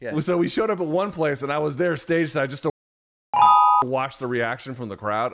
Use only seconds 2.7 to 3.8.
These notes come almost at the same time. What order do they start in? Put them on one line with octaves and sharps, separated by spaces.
G#5 B5 A5 D#6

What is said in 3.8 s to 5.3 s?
watch the reaction from the crowd.